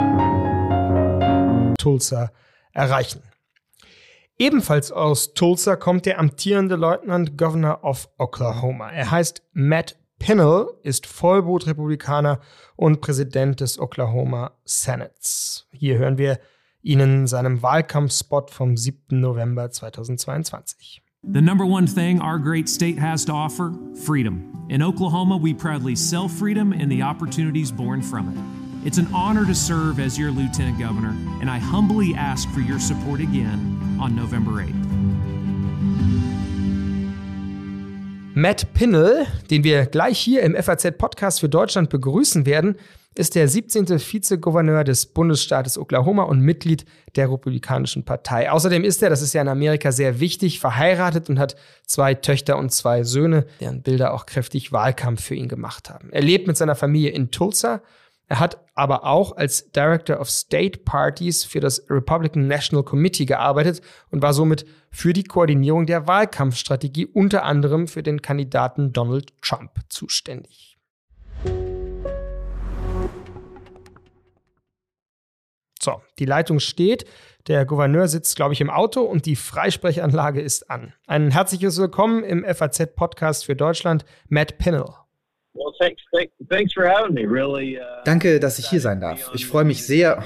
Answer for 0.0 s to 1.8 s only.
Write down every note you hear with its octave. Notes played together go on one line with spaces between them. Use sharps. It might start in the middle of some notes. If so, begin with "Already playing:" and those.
Already playing: G#2 C#3 G#5
F#2
A#5
F#2
G#5
F#2
F#2 F5
F#2
D#5
C#3
F5
F#2
A#2